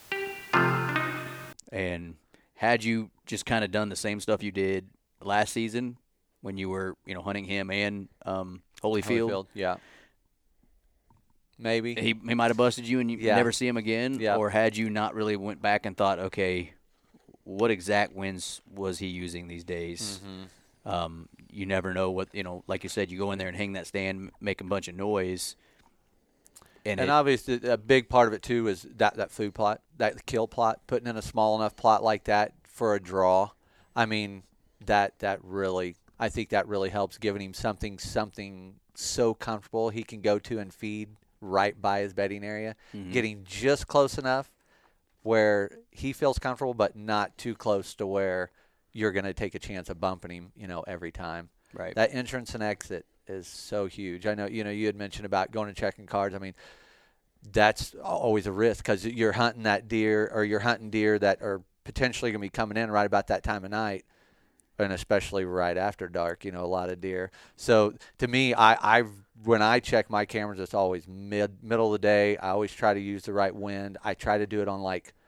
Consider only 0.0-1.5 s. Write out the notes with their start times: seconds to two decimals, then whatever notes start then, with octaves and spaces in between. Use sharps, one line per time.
0.12 G4
0.53 C3 F3 A3 F4
0.89 D4
0.96 D#4